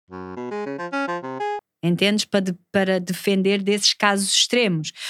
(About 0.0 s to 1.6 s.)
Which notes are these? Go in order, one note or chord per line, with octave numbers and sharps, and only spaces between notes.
F#2
B2
G#3
C#3
F3
C#4
F3
C3
G#4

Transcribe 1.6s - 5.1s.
Entendes? Para, de- para defender desses casos extremos.